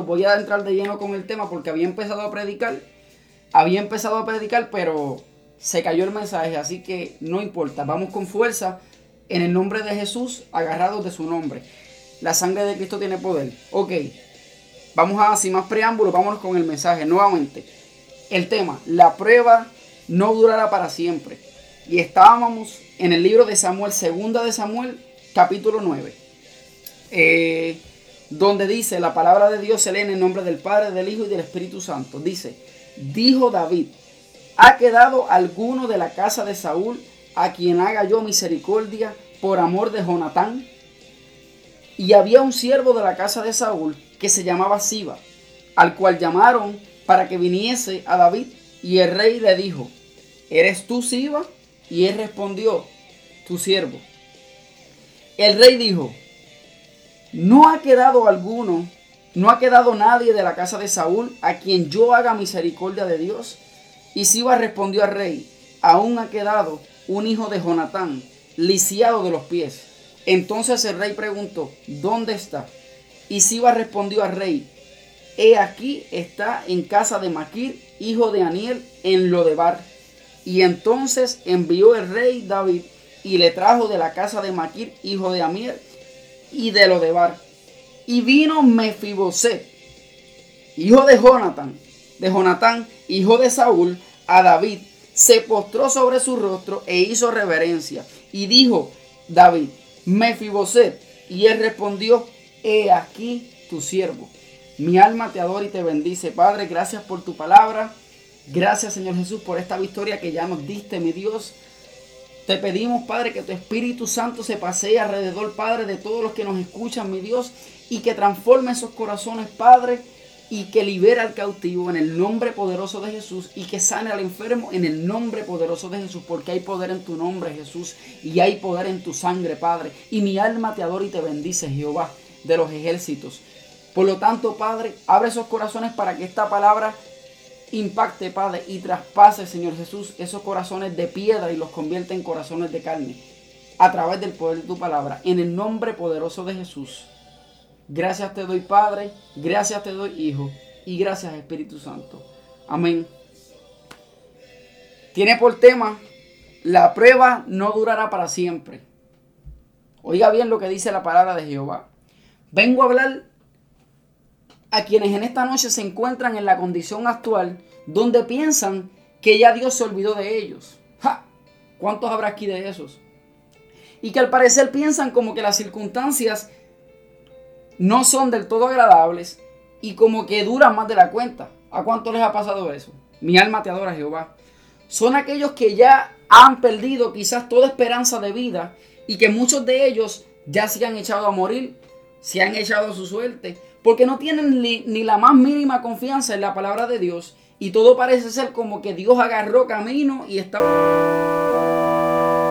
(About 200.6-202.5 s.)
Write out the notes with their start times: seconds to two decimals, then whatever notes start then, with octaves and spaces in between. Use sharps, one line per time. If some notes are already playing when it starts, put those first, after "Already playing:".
Already playing: E3 D4 B4 D5
201.50 E3 B3 E4 D5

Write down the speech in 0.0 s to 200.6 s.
Voy a entrar de lleno con el tema porque había empezado a predicar había empezado a predicar, pero se cayó el mensaje, así que no importa, vamos con fuerza en el nombre de Jesús, agarrados de su nombre. La sangre de Cristo tiene poder. Ok, vamos a, sin más preámbulos, vámonos con el mensaje nuevamente. El tema, la prueba no durará para siempre. Y estábamos en el libro de Samuel, segunda de Samuel, capítulo 9. Eh, donde dice, la palabra de Dios se lee en el nombre del Padre, del Hijo y del Espíritu Santo. Dice, dijo David, ¿ha quedado alguno de la casa de Saúl a quien haga yo misericordia por amor de Jonatán? Y había un siervo de la casa de Saúl que se llamaba Siba, al cual llamaron para que viniese a David, y el rey le dijo, ¿eres tú Siba? Y él respondió, tu siervo. El rey dijo, ¿no ha quedado alguno no ha quedado nadie de la casa de Saúl a quien yo haga misericordia de Dios. Y Siba respondió al rey, aún ha quedado un hijo de Jonatán, lisiado de los pies. Entonces el rey preguntó, ¿dónde está? Y Siba respondió al rey, he aquí está en casa de Maquir, hijo de Aniel, en Lodebar. Y entonces envió el rey David y le trajo de la casa de Maquir, hijo de Amiel, y de Lodebar y vino Mefiboset, hijo de Jonathan, de Jonatán, hijo de Saúl, a David. Se postró sobre su rostro e hizo reverencia. Y dijo David, Mefiboset. Y él respondió, he aquí tu siervo. Mi alma te adora y te bendice. Padre, gracias por tu palabra. Gracias, Señor Jesús, por esta victoria que ya nos diste, mi Dios. Te pedimos, Padre, que tu Espíritu Santo se pasee alrededor, Padre, de todos los que nos escuchan, mi Dios, y que transforme esos corazones, Padre, y que libere al cautivo en el nombre poderoso de Jesús y que sane al enfermo en el nombre poderoso de Jesús, porque hay poder en tu nombre, Jesús, y hay poder en tu sangre, Padre. Y mi alma te adora y te bendice, Jehová, de los ejércitos. Por lo tanto, Padre, abre esos corazones para que esta palabra impacte, Padre, y traspase, Señor Jesús, esos corazones de piedra y los convierte en corazones de carne a través del poder de tu palabra. En el nombre poderoso de Jesús. Gracias te doy, Padre, gracias te doy, Hijo, y gracias, Espíritu Santo. Amén. Tiene por tema, la prueba no durará para siempre. Oiga bien lo que dice la palabra de Jehová. Vengo a hablar a quienes en esta noche se encuentran en la condición actual donde piensan que ya Dios se olvidó de ellos. ¡Ja! ¿Cuántos habrá aquí de esos? Y que al parecer piensan como que las circunstancias no son del todo agradables y como que duran más de la cuenta. ¿A cuánto les ha pasado eso? Mi alma te adora, Jehová. Son aquellos que ya han perdido quizás toda esperanza de vida y que muchos de ellos ya se han echado a morir, se han echado a su suerte porque no tienen ni, la más mínima confianza en la palabra de Dios y todo parece ser como que Dios agarró camino y está